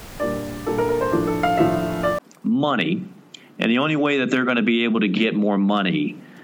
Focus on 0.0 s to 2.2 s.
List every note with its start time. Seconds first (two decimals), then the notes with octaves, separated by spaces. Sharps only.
0.20 A#2 G3 A#3 D4 D5
0.66 A#2 G3 A#3 D4 A4
0.78 A#4
0.89 A#4
1.01 C5
1.12 A2 F3 A3 D4
1.27 A4
1.43 F5
1.57 A2 F3 A3 D4 E5
2.03 D5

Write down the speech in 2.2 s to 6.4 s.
Money and the only way that they're going to be able to get more money